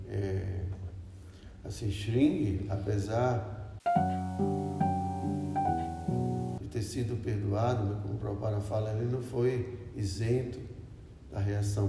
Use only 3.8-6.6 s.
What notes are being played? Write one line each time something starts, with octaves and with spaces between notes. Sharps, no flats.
F5
F#2 F#5
D3 G3
F#2 G5
D3 G3
G5
E2 F#5
B2 F#3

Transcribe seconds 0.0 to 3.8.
é, assim, Shring, apesar